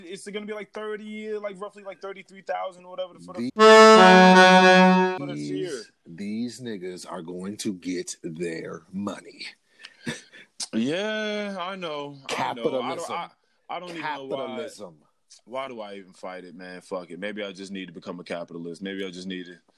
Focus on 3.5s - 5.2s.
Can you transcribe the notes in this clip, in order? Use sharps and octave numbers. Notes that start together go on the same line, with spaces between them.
A3
F#3
F#3
F#3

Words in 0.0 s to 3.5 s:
It's gonna be like thirty, like roughly like thirty three thousand or whatever for the